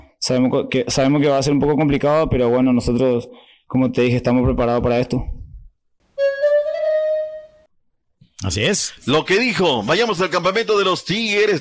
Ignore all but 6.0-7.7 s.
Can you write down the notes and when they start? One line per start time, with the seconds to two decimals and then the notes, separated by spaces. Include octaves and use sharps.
6.18 C#5
6.41 D5
6.65 D#5
6.73 E5
6.81 D#5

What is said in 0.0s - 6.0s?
Sabemos que, sabemos que va a ser un poco complicado, pero bueno, nosotros, como te dije, estamos preparados para esto.